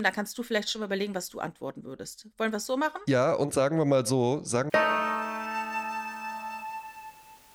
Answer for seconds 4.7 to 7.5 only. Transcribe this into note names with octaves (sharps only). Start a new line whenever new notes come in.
A3 D#4 D#5 A5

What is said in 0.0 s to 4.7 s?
Da kannst du vielleicht schon mal überlegen, was du antworten würdest. Wollen wir es so machen? Ja, und sagen wir mal so, sagen